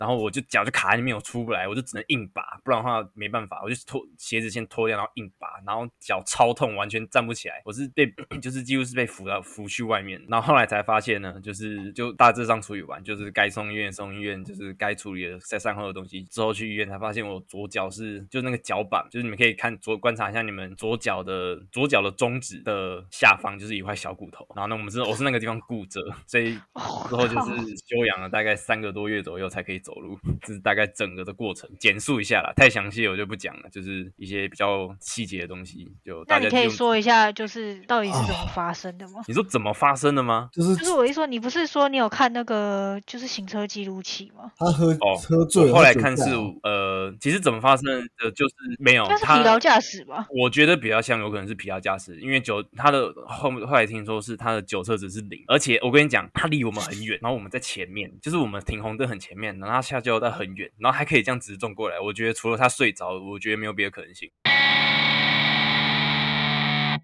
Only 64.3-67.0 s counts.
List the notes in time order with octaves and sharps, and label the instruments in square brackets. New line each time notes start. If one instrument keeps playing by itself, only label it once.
[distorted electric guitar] D2 C#4